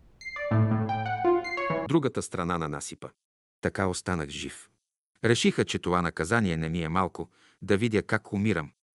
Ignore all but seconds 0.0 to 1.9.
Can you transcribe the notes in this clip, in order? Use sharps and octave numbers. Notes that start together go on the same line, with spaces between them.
C7
D5
A2
A2
G5
F#5
F4
C7
C#5
E3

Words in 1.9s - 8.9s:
другата страна на насипа. Така останах жив. Решиха, че това наказание не ми е малко, да видя как умирам.